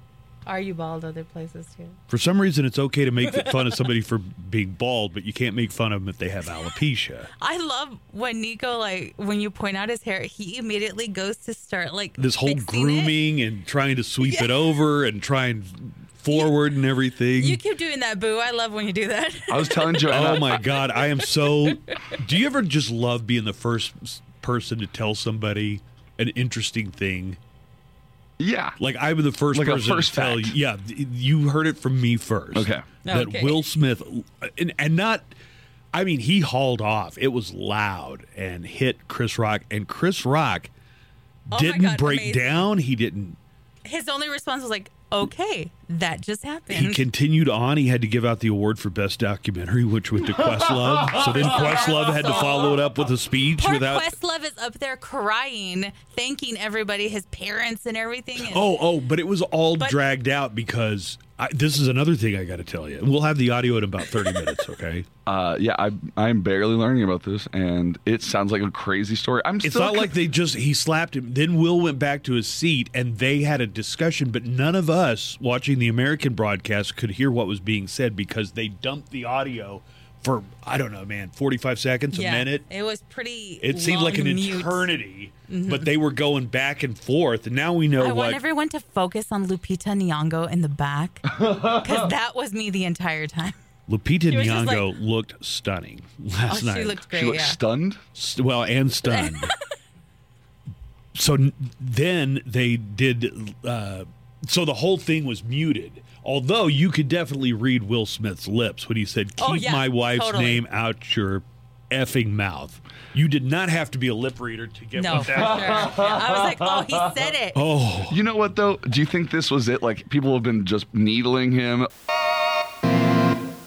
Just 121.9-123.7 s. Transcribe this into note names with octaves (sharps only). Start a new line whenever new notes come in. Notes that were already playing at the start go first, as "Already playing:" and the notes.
D#5 F5 A#5 C#6
A#2 E3 F3 C4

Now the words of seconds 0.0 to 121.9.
Are you bald other places too? for some reason, it's okay to make fun of somebody for being bald, but you can't make fun of them if they have alopecia. I love when Nico like when you point out his hair, he immediately goes to start like This whole fixing it. grooming and trying to sweep it over and trying forward and everything. You keep doing that, boo. I love when you do that. I was telling Joanna. Oh my God, I am so. Do you ever just love being the first person to tell somebody an interesting thing? Yeah. Like I'm the first Like person first to tell fact. you. Yeah, you heard it from me first. Okay. That Okay. Will Smith, and, and not. I mean, he hauled off. It was loud and hit Chris Rock, and Chris Rock Oh didn't God, break amazing. down. He didn't. His only response was like, "Okay, that just happened." He continued on. He had to give out the award for best documentary, which went to Questlove. so then Questlove had to follow it up with a speech Poor without. Questlove is up there crying, thanking everybody, his parents and everything. And Oh, oh, but it was all But- dragged out because I, this is another thing I got to tell you. We'll have the audio in about 30 minutes, okay? Uh, yeah, I, I'm barely learning about this, and it sounds like a crazy story. I'm It's not like they just, he slapped him. Then Will went back to his seat and they had a discussion, but none of us watching the American broadcast could hear what was being said because they dumped the audio for I don't know, man, forty five seconds, a minute. It was pretty. It seemed like an mute. eternity, but they were going back and forth, and now we know I what. want everyone to focus on Lupita Nyong'o in the back because that was me the entire time. Lupita She was just Nyong'o like- looked stunning Oh, last night. she looked great. She looked yeah. stunned. S- well and stunned. so n- then they did. Uh, so the whole thing was muted. Although you could definitely read Will Smith's lips when he said, "Keep Oh, yeah, my wife's totally. name out your effing mouth." You did not have to be a lip reader to get no, what for that. sure. I was like, oh, he said it. Oh, You know what though? Do you think this was it? Like people have been just needling him.